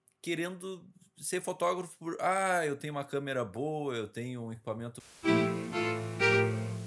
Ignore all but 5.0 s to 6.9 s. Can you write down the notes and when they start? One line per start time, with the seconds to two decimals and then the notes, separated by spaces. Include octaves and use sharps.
5.24 A#2 F3 A3 E4 G4
5.72 A2 E3 A3 F4 A4
6.18 A2 F3 A3 G4 A#4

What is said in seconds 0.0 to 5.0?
querendo ser fotógrafo por, ah, eu tenho uma câmera boa, eu tenho um equipamento